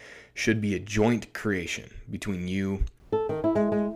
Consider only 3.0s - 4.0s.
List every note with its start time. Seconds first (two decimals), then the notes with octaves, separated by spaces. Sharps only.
3.12 A4
3.29 D#3
3.44 E4
3.55 G#3
3.72 G#3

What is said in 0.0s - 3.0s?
should be a joint creation between you